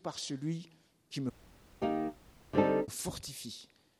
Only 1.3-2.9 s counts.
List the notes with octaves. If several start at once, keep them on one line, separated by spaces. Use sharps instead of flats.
D#3 A#3 D#4 G4
D3 G3 C4 D#4 A4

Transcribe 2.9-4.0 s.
fortifie.